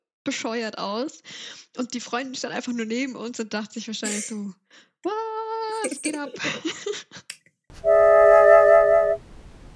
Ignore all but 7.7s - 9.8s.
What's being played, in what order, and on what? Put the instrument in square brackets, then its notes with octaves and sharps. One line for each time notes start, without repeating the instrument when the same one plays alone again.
[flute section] G#4 D5 E5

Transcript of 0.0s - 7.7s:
bescheuert aus. Und die Freundin stand einfach nur neben uns und dachte sich wahrscheinlich so, was geht ab?